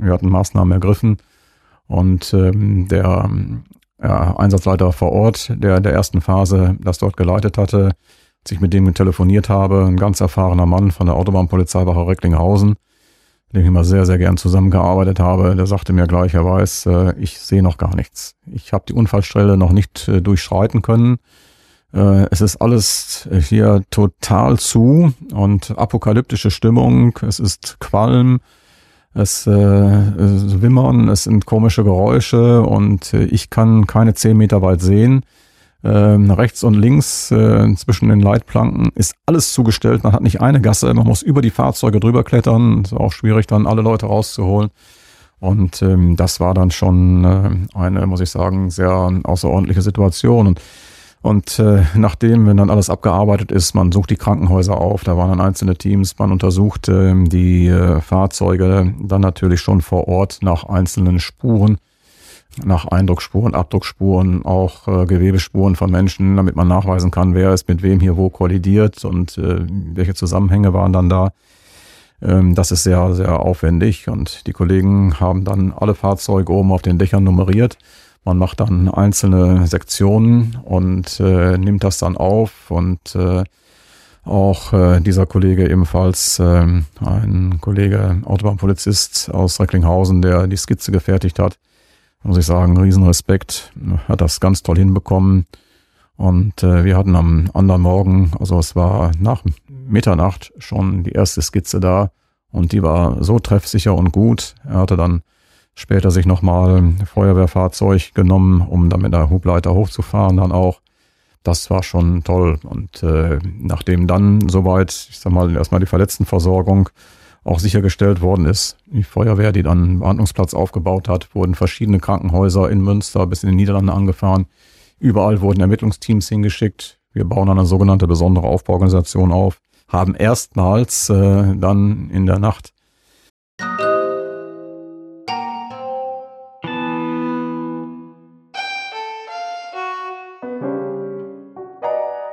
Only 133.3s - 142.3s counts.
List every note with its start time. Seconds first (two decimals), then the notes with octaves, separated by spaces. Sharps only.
133.59 F#3 A#3 D#6 F#6 A#6
133.79 E3 G4 C5 D#5 D#6 F#6
135.28 A#3 F#5 G5 A#5
135.70 C4
136.64 E3 B3 A5
138.55 G5
138.94 A4
139.29 F5
139.75 F#4
140.42 B3
140.61 C#3 G3 C#4 D4 G4 C5
141.56 F#4
141.82 B4 D5 D#5 F#5 G#5 A#5